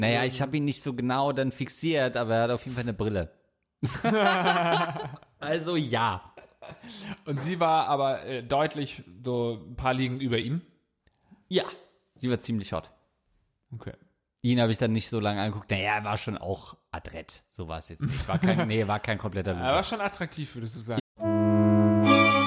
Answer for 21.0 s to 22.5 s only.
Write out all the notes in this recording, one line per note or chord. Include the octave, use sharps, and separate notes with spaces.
G#2 E4
C#4 D6 D7